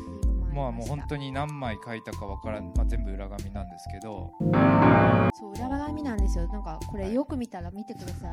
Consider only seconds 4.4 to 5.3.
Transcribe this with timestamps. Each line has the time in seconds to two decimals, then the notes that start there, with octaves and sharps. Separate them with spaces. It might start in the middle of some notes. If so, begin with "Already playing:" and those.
Already playing: G#1 G#2 F3 A#3
4.53 C2 C3
4.82 B1 B2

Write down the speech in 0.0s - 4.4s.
はい。まあもう本当にに何枚書いたかわからん、まあ、全部裏紙なんですけど。